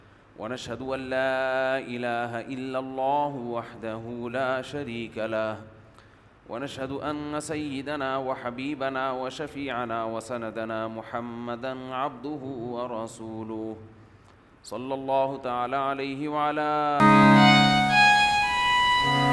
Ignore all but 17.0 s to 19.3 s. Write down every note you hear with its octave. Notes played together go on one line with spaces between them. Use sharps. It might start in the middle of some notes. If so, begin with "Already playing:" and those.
Already playing: C#3 G#3 D#4
F#5
G#5
B5
C#3 B3